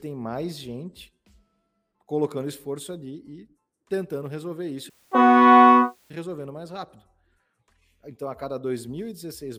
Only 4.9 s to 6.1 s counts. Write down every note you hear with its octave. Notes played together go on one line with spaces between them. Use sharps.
B3 F#4